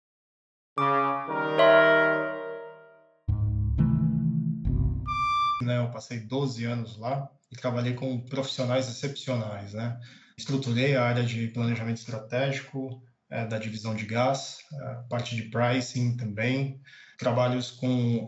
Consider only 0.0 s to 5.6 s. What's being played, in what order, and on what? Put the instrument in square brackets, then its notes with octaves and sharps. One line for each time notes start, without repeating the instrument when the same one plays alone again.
[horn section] C#3 [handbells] D6
[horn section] D#3 G3 A#4
[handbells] C#5 E5 C6
[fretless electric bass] C#2 G#2
C3 D#3 E3 A3
G1 C2 B2
[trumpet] D6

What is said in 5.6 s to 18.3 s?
né? Eu passei 12 anos lá e trabalhei com profissionais excepcionais, né? Estruturei a área de planejamento estratégico é, da divisão de gás, parte de pricing também, trabalhos com